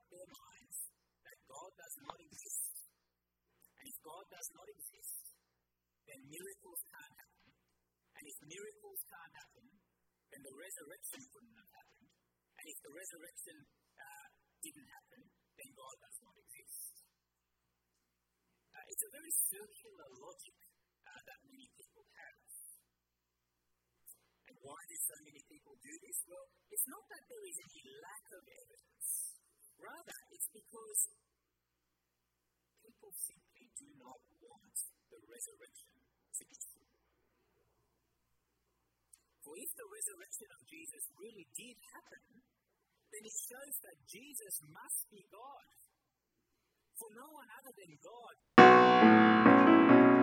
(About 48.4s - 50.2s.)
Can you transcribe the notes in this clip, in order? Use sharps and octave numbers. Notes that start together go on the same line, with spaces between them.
B1 F#4
A2
B1 C#4
E4
B2 C#4